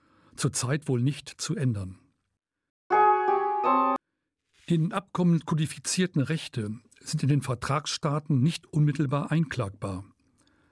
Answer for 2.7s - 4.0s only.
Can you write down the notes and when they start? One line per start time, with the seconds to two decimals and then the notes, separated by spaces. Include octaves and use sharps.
2.90 F#4 G#4 C#6
3.28 G4
3.63 C4 C#5 A5 D#6